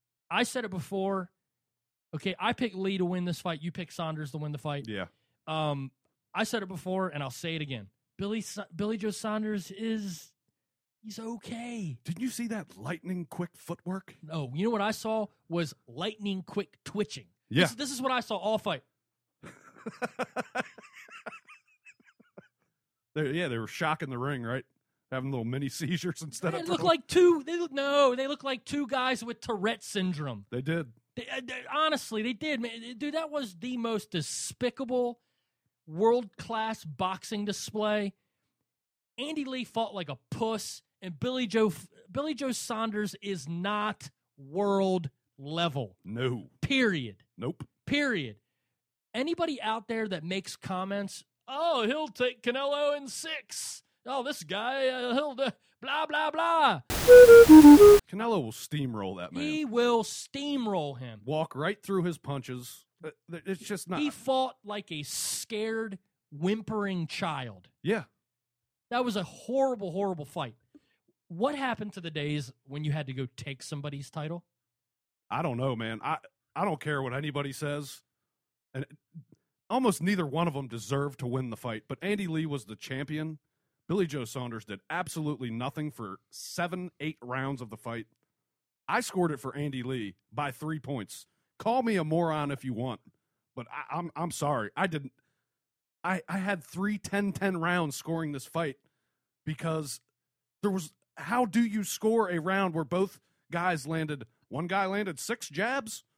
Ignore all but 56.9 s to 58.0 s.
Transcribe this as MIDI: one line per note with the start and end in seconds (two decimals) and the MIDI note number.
57.08 57.24 71
57.27 57.42 70
57.49 57.59 63
57.63 57.78 62
57.79 57.95 68